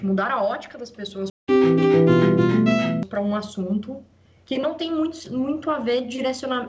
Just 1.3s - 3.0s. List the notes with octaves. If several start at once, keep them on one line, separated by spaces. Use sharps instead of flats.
C4 G4
E3
D4 G4
E3
B2 F4
G3
B2 F4
A3
B3 E5
E3